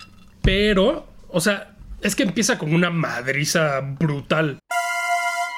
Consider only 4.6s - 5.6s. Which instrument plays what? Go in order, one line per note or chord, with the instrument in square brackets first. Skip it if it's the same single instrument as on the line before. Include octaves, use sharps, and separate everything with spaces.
[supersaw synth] F5 [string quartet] B5 C6